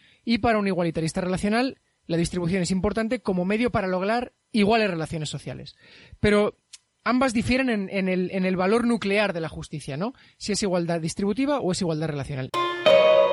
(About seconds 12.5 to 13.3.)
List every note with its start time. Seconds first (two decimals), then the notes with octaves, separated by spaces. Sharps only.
12.54 F4
12.86 F#3 B4 C#5 D#5